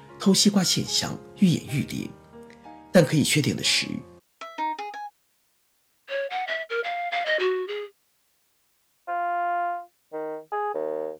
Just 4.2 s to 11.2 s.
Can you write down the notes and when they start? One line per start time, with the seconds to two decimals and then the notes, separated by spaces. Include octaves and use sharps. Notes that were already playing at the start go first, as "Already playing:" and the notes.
4.41 E5
4.58 D#4
4.79 G#4
4.94 G#5
6.09 C#5
6.30 F#5
6.47 E5
6.70 A#4
6.84 F5
7.11 F5
7.26 D#5
7.39 F#4
7.68 G#4
9.08 F4
10.13 D#3
10.52 G#4
10.75 D#2